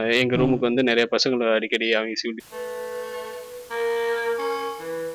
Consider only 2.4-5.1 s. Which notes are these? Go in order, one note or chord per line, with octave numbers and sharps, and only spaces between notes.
A3 B4
A#3 A#4
C#4
E3 B4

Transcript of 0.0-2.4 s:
எங்க ரூமுக்கு வந்து நிறைய பசங்களை அடிக்கடி அவங்க சிவில்